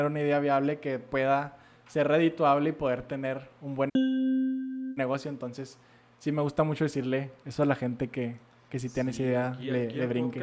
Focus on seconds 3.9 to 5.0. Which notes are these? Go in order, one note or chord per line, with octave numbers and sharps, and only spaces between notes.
C4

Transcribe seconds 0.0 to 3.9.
una idea viable que pueda ser redituable y poder tener un buen